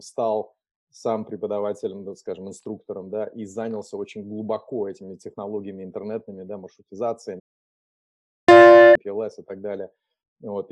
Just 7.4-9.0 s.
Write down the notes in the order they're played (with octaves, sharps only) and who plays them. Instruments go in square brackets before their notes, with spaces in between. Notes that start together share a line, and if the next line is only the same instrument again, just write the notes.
[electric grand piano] F4 [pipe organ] D5